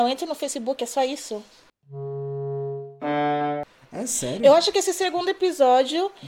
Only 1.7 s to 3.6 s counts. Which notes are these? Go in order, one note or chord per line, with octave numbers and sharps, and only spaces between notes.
C#3
D3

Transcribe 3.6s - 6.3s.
É sério? Eu acho que esse segundo episódio,